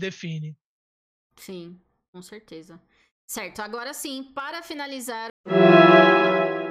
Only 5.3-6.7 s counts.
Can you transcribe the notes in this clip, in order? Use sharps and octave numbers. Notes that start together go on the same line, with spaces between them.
E3 F#3 F4 G4 E5 G#5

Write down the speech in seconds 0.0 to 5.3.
define. Sim, com certeza. Certo, agora sim, para finalizar,